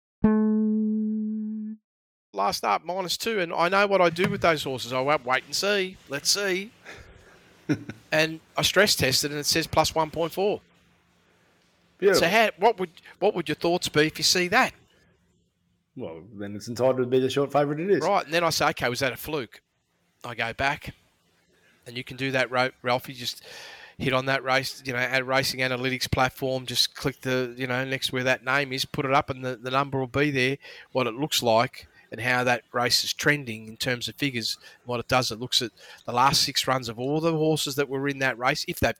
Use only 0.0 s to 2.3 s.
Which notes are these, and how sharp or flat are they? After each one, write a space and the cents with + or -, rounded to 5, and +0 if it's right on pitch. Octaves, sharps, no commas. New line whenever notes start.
A3 -35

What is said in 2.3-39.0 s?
Last start, minus two. And I know what I do with those horses. I won't wait and see. Let's see. and I stress tested and it says plus 1.4. Yeah. So how, what would what would your thoughts be if you see that? Well, then it's entitled to be the short favourite it is. Right, and then I say, okay, was that a fluke? I go back, and you can do that, Ralphie. Just hit on that race, you know, at racing analytics platform, just click the, you know, next where that name is, put it up, and the, the number will be there, what it looks like, and how that race is trending in terms of figures. What it does, it looks at the last six runs of all the horses that were in that race, if they've